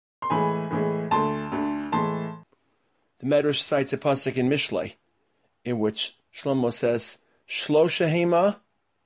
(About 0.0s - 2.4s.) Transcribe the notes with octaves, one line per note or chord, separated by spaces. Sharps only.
C6
A2 E3 G#3 G#5 B5
A2 E3 G#3
D2 D3 A3 A5 C6
D2 D3 A3
A2 E3 G#3 A5 C6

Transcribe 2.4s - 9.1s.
The Medrash cites a pasuk in Mishlei, in which Shlomo says, Shlosha Hema